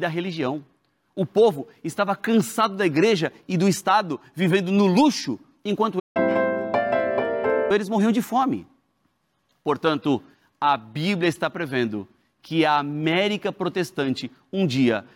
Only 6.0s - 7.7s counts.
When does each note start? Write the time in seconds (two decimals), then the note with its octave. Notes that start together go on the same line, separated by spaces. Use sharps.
6.16 A2 G3 C4 C5 E5
6.35 C5 E5
6.74 D5 F5
6.92 C5 E5
7.18 A#4 D5
7.44 A4 C5